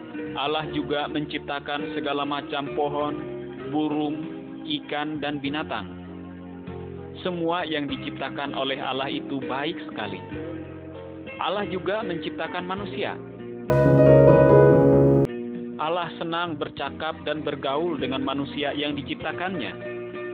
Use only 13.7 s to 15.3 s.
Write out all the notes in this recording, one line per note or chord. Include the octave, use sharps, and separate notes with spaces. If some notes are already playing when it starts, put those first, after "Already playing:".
Already playing: C#2 B4 D#5
C#3 E3
D#5
C#2 A#4 C#5
C#3 E3 B4 D#5
C#2 G#4 B4
C#3 E3
C#2